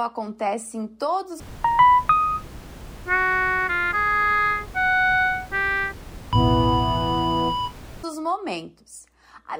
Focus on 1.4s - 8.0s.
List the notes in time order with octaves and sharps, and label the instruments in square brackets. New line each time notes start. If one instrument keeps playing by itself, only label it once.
[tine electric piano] A#5
B5
D#6
[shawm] F#4
F4
G#4
F#5
G4
[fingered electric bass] A1 D#2 B2 [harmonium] E3 B3 [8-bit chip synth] B5